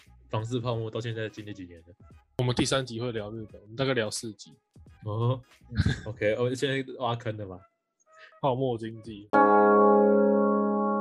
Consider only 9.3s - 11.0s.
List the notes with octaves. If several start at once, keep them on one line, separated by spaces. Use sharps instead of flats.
G#2 C#4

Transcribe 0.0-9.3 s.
房市泡沫到现在经历几年了？我们第三集会聊日本，我们大概聊四集哦，OK，我现在挖坑的嘛，泡沫经济。